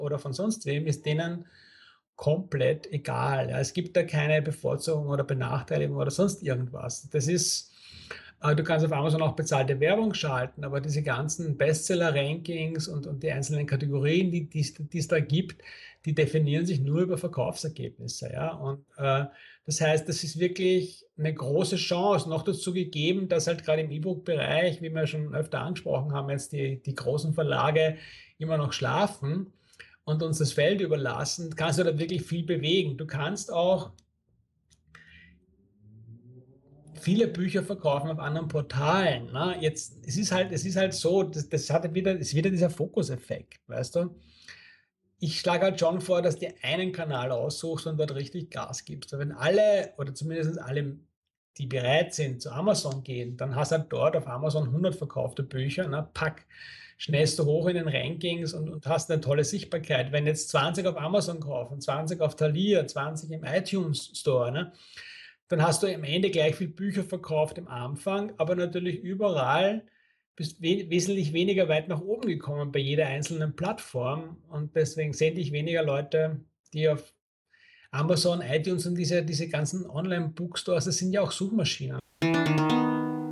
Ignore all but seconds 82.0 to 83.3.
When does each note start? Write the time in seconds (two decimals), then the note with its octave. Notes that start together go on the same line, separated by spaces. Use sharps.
82.22 E3
82.34 D4
82.46 D#3
82.58 D#3
82.70 B3